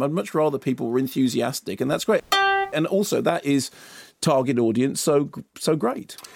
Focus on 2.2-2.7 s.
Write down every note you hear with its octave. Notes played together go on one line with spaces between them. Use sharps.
G4